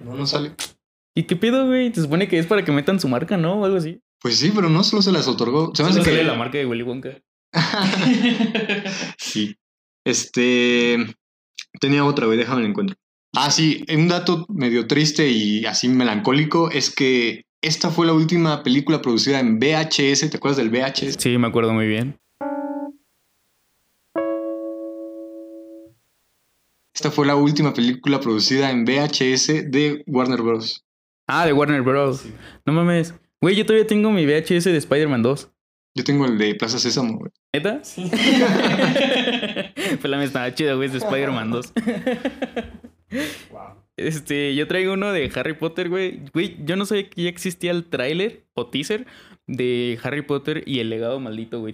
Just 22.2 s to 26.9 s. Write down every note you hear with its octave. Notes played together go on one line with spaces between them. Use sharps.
C#4 D4
E4 C#5